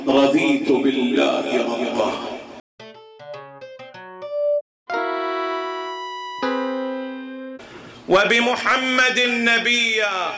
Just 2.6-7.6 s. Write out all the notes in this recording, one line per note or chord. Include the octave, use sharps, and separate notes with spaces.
A3
A4
D3
C#3
C5
C4
F#3
D5
E4 F#4 A#4 F5 B5
C4 G#4 B4 C5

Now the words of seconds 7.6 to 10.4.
وبمحمد نبيا